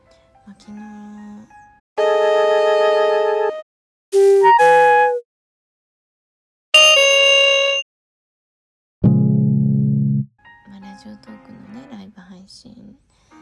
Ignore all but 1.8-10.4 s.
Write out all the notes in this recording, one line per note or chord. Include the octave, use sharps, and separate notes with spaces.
G#4 A4 D#5
G4
A#5
B4 G#5
D#5 F7
C#5
A#2 C#3 F3 G#3